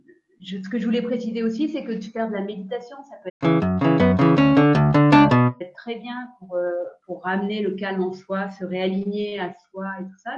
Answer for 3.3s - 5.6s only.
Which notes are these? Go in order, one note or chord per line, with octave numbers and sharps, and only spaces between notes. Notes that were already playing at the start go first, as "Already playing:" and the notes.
C#3 E3
F#2
C#3 E3
F#2 B3
C#3 E3
D2 C#4
D3
D2
D3
C#2 D4
B2